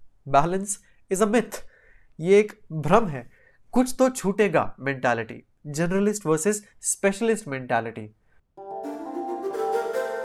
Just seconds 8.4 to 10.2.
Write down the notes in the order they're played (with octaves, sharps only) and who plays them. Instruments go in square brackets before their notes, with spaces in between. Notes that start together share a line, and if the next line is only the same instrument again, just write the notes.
[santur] G3
A3
[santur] A#3 [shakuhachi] D4
[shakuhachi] E4
[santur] C4
[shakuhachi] F4
[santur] A#3 [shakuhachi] F4
[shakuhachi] G4
[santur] G3 [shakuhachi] A#4
[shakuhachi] A4
[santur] A3 [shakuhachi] A#4
[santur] A3 [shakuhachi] C5